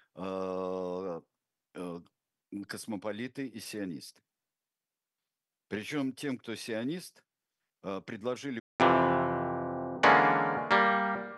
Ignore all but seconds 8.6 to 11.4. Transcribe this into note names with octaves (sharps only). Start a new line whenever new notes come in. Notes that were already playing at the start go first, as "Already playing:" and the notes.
F2 C3 E3
D3 E3 G#3 A#3 C#4 D5
G3 A#3